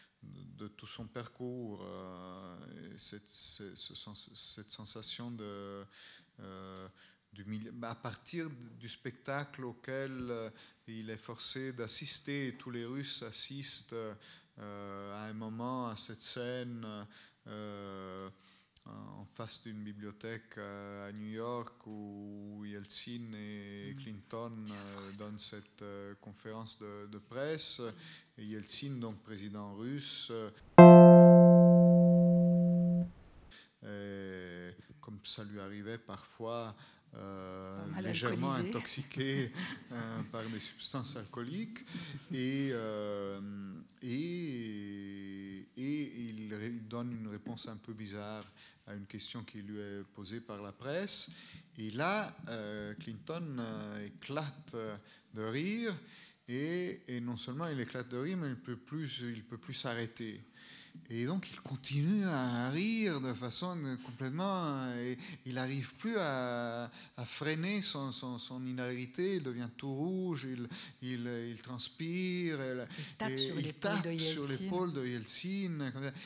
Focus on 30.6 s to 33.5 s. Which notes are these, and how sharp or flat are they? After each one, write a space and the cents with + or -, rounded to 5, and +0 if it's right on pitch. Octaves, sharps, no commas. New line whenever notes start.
F3 +0 C5 +0 E5 +0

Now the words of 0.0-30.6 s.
de, tout son parcours. cette, cette, sensation de à partir du spectacle auquel euh, il est forcé d'assister, tous les Russes assistent euh, à un moment à cette scène euh, en face d'une bibliothèque à New York où Yeltsin et Mm. Clinton donnent cette conférence de, de presse. Et Yeltsin, donc président russe,